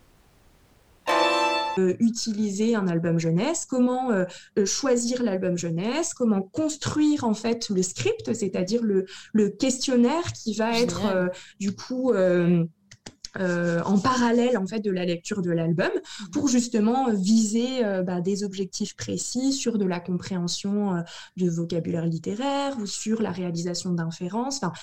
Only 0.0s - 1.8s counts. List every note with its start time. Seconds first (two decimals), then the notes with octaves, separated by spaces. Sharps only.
1.07 E3 F3 C4 D5 E5 A5